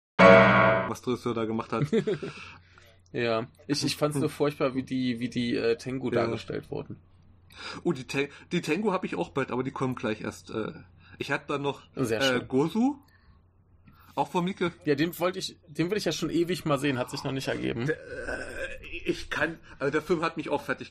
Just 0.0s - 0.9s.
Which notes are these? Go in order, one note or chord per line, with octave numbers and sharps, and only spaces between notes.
B1 G2 A#4 C#5 E5 C#7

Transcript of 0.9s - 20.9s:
was Dressur da gemacht hat. Ja, ich, ich fand es nur furchtbar, wie die, wie die äh, Tengu Ja. dargestellt wurden. Oh, die, Te die Tango habe ich auch bald, aber die kommen gleich erst. Äh, ich hatte dann noch äh. Gosu. Auch von Mieke. Ja, den wollte ich, den will ich ja schon ewig mal sehen, hat sich noch nicht ergeben. Äh, ich kann, also der Film hat mich auch fertig